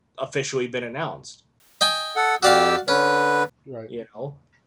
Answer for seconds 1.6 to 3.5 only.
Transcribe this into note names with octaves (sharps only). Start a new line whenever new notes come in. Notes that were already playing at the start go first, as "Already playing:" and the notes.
D#5 G5 G#5
A4 F#5
F2 F#4 G4 D5 F5 E6
D3 C#4 B4